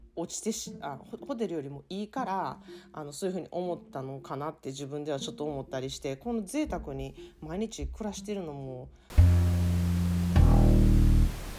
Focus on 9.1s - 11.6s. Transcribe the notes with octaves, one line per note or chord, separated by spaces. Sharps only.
F2
D#1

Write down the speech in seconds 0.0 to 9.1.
落ちてしあホテルよりもいいからあのそういうふうに思ったのかなって自分ではちょっと思ったりしてこの贅沢に毎日暮らしてるのも